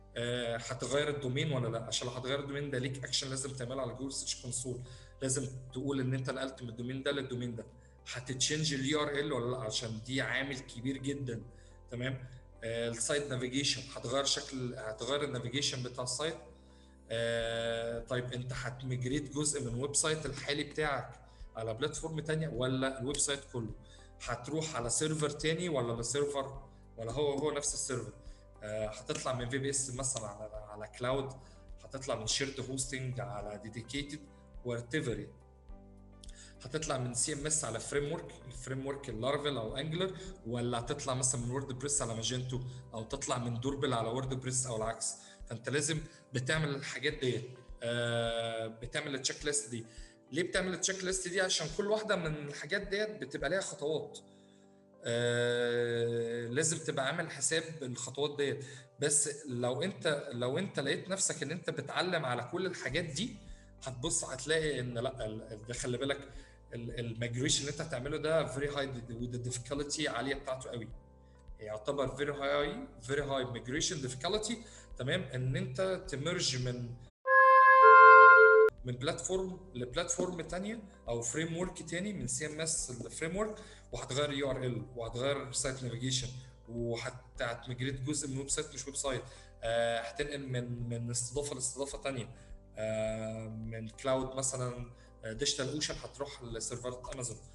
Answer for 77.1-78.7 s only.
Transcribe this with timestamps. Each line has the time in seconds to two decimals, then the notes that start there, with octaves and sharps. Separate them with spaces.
77.27 C5 G#6
77.82 A4 F6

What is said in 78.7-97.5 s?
من platform ل platform ثانية أو framework ثاني من CMS ل framework وهتغير URL وهتغير site navigation وهت migrate جزء من website مش website آه هتنقل من من استضافة لاستضافة ثانية آه من cloud مثلا DigitalOcean هتروح ل سيرفرات امازون